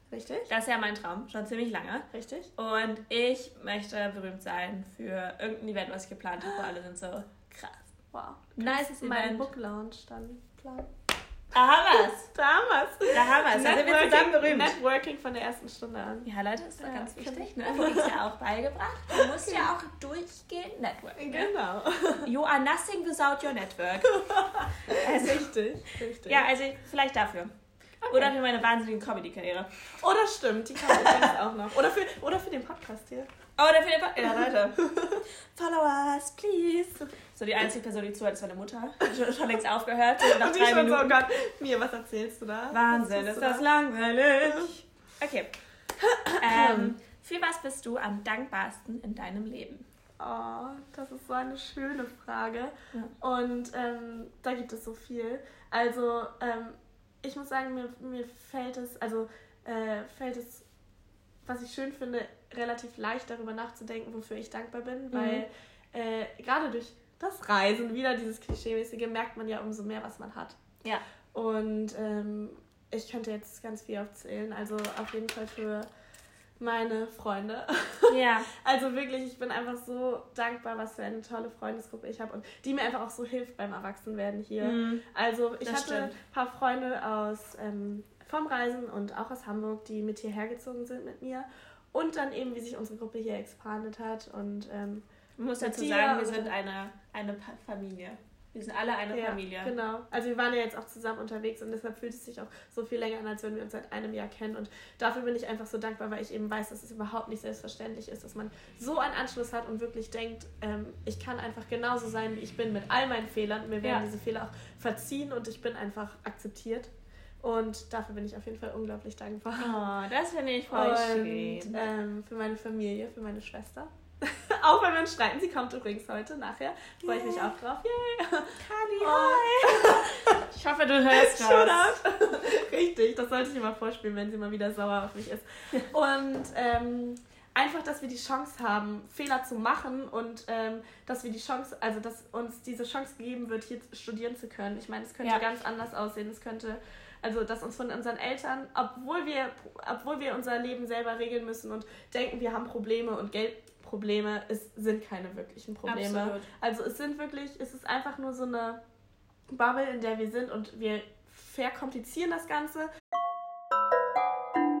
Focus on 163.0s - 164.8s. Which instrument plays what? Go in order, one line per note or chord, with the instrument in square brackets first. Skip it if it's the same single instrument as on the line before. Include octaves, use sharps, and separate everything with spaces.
[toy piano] F5 C#6
C#5 B5 E6
B4 C5 D5 E5 B5
F#5 G#5 D6 D#6
D4 E4 F#5 B5